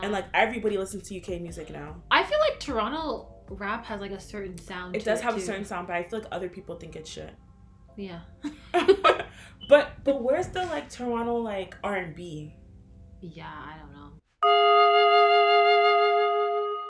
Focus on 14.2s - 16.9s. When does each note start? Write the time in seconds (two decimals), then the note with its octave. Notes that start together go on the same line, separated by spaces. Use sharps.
14.43 G#4 F5 D#6